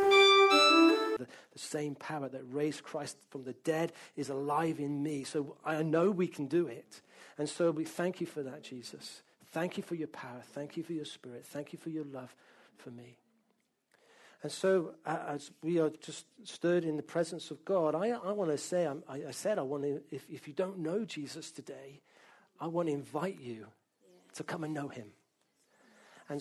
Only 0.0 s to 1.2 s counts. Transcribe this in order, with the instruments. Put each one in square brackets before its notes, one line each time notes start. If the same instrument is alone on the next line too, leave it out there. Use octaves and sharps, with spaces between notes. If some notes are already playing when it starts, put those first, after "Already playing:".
Already playing: [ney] G4
[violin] D6
[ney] D4 [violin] E6
[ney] E4
A4